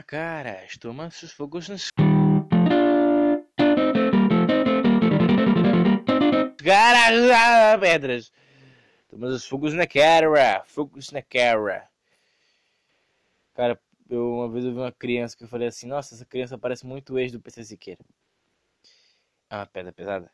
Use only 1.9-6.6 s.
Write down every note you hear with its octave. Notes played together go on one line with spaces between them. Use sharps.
D#3 G3
F3 A3
D#4
D4 F4
D4 F4
C4 D#4
A3 C4
G3 A#3
F3 A3
C4 D#4
A3 C4
G3 A#3
F3 A3
D#3 G3
F3 A3
G3 A#3
A3 C4
G3 A#3
F3 A3
G3 A#3
F3 A3
G3 A#3
C4 D#4
D4 F4
C4 D#4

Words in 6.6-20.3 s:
caras. Ah, pedras. Toma os fogos na cara. Fogos na cara. Cara, eu uma vez eu vi uma criança que eu falei assim: Nossa, essa criança parece muito o ex do PC Siqueira. É uma pedra pesada?